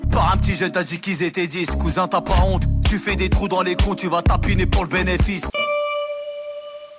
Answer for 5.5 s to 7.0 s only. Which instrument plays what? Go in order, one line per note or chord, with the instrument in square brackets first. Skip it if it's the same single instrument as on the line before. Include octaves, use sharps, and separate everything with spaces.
[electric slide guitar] D5